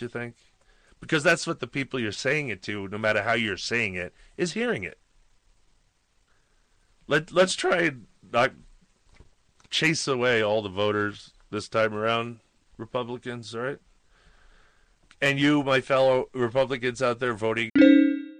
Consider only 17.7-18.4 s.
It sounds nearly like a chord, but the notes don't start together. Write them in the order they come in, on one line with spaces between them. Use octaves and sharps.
C#4 D#4 C5